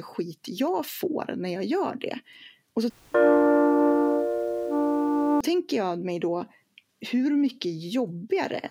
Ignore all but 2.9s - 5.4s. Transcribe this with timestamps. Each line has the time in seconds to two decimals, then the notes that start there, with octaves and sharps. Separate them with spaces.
3.14 D4 F4 A#4 D5 F5
4.67 D4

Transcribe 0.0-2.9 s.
skit jag får när jag gör det. Och så